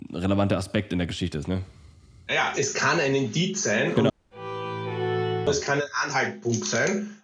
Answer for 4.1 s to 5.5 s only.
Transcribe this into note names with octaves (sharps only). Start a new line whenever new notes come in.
A2 E3 G4 B4
F#4 A4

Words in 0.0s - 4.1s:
relevanter Aspekt in der Geschichte ist. Ne? Ja, es kann ein Indiz sein genau.